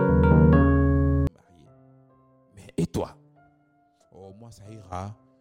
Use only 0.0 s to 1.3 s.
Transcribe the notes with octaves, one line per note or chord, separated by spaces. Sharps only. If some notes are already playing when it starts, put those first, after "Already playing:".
Already playing: C#3 F#3 A#4 B4 C#5
D#2
A#4
D#2
C#3 C#5